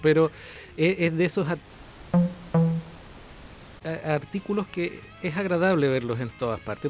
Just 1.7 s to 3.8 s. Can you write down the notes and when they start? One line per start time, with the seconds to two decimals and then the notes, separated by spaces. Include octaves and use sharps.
2.14 F3
2.54 E3